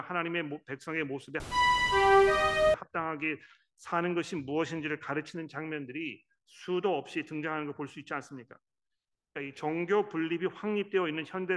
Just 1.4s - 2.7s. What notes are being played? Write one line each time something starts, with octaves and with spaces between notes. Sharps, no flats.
B5
G4
D#5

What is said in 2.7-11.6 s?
합당하게 사는 것이 무엇인지를 가르치는 장면들이 수도 없이 등장하는 걸볼수 있지 않습니까? 그러니까 이 종교 분립이 확립되어 있는 현대